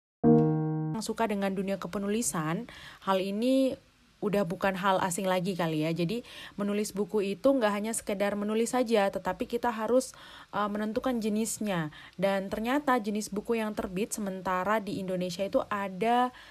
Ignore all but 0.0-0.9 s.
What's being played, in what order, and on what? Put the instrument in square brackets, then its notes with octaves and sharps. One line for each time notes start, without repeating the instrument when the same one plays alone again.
[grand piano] D#3 [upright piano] A#3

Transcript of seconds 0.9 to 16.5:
yang suka dengan dunia kepenulisan, hal ini udah bukan hal asing lagi kali ya. Jadi menulis buku itu nggak hanya sekedar menulis saja, tetapi kita harus uh, menentukan jenisnya. Dan ternyata jenis buku yang terbit sementara di Indonesia itu ada